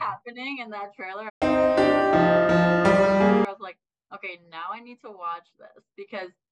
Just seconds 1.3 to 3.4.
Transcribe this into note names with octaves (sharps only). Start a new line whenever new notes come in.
C4 D#4
D4 G4
F3 D#4
F3
G3 G4
A#3 G#4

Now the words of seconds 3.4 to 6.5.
I was like, okay, now I need to watch this because